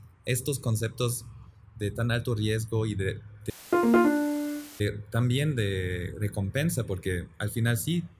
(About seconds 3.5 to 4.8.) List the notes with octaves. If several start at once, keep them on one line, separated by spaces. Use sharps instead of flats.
F4
A#3
F4
D4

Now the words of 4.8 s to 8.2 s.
también de recompensa, porque al final sí,